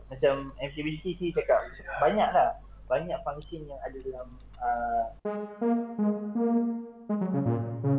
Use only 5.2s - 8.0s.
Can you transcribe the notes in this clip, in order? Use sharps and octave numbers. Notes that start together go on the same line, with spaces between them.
G#3
A#3
G#3
A#3
G#3
F#3
C#3
A#2
C#3